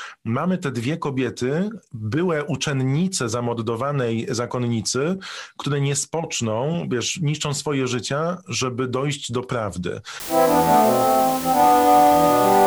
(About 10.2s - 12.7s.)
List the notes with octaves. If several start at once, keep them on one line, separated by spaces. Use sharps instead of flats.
E3 C4 E4
E2 B3 D4
A3 B3 D4
B2 C4
A3
E2
E2
C4
E2 B3 D4
E2
E2
E2
B2
G3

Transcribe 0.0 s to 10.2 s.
mamy te dwie kobiety, były uczennice zamordowanej zakonnicy, które nie spoczną, wiesz, niszczą swoje życia, żeby dojść do prawdy.